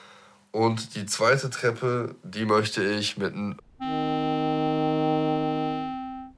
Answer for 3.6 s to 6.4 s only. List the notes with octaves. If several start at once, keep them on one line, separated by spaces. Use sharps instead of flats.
D#3 C4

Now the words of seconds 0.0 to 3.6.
Und die zweite Treppe, die möchte ich mit einem